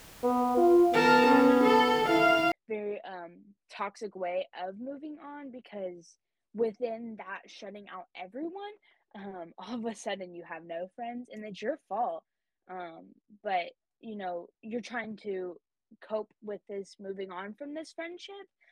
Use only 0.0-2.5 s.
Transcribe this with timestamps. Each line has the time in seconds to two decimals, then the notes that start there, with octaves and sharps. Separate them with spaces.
0.24 B3
0.57 F4
0.94 B3 A#4 A5
1.27 C#4
1.64 A4
2.09 E4 F5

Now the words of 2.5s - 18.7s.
very um, toxic way of moving on because within that shutting out everyone, um, all of a sudden you have no friends, and it's your fault um, but you know, you're trying to cope with this moving on from this friendship.